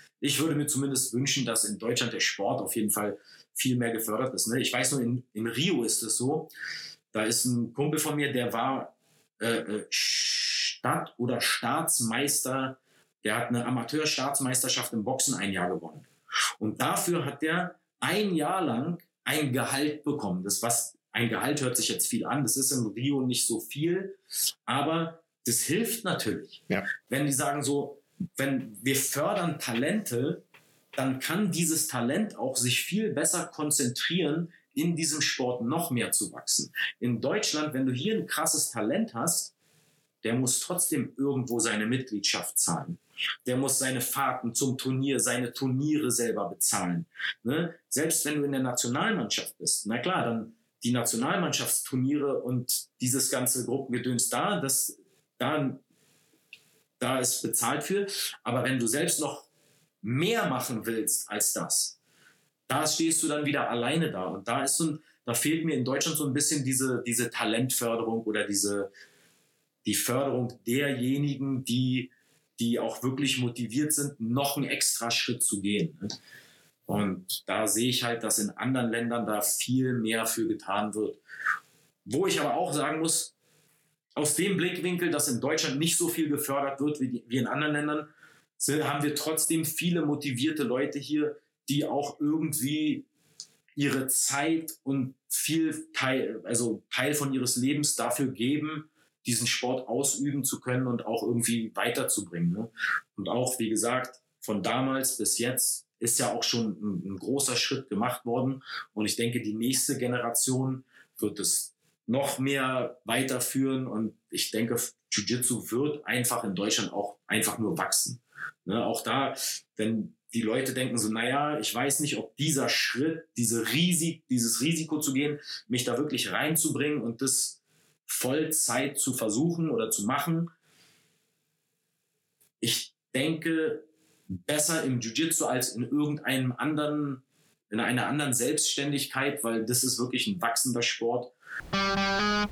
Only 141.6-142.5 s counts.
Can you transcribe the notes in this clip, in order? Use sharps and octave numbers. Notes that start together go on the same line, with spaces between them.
G3
G3
G#3